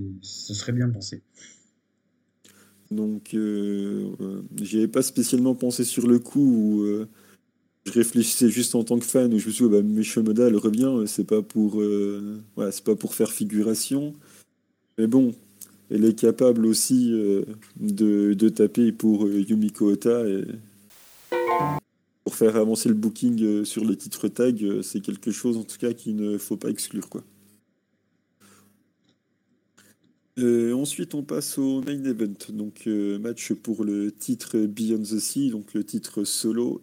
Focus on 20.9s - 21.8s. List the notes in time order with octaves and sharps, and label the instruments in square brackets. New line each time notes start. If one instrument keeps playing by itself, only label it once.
[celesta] F4 [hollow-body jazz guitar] B4 A#5
[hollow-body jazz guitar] A#4 F5 [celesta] A5 C6 C#7
[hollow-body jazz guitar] F#2 D3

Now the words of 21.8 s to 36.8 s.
pour faire avancer le booking euh, sur les titres tag, euh, c'est quelque chose en tout cas qu'il ne faut pas exclure quoi. Ensuite, on passe au main event, donc match pour le titre Beyond the Sea, donc le titre solo.